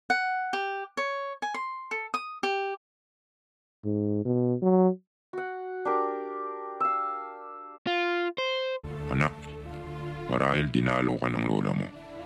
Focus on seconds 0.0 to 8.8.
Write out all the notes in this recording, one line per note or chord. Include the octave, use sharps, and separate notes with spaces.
F#5
G4
C#5
G#5
C6
A4
D#6
G4
G#2
B2
F#3
F#4 F#5
D4 G4 A#4
F5 E6
F4
C5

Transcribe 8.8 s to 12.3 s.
Anak, marahil dinalo ka ng lola mo.